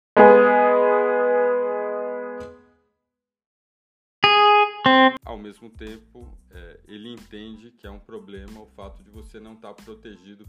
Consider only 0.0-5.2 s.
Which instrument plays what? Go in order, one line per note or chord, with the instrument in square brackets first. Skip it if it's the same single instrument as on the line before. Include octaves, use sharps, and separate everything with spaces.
[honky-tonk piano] G#3 B3 G#4
[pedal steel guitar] G#4
C4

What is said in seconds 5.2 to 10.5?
ao mesmo tempo, é, ele entende que é um problema o fato de você não estar tá protegido